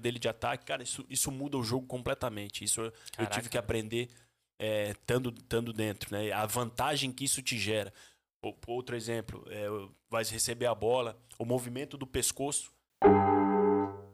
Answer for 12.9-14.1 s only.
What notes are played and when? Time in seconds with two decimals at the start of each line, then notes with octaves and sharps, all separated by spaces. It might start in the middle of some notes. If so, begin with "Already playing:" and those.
13.02 G2 G#4 G5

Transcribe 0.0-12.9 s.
dele de ataque, cara, isso, isso muda o jogo completamente. Isso eu- eu Caraca. tive que aprender é, estando estando dentro, né? A vantagem que isso te gera. Outro exemplo, é, vai receber a bola, o movimento do pescoço